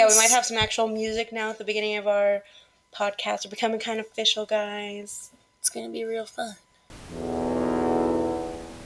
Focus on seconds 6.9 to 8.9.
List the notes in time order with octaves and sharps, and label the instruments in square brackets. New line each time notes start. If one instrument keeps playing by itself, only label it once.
[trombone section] B1 E2